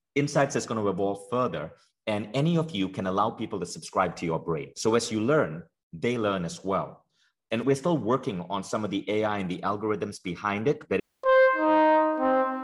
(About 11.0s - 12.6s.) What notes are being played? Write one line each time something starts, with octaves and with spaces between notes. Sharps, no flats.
C5
D#4
C4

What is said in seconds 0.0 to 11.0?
Insights is going to evolve further. And any of you can allow people to subscribe to your brain. So as you learn, they learn as well. And we're still working on some of the AI and the algorithms behind it, but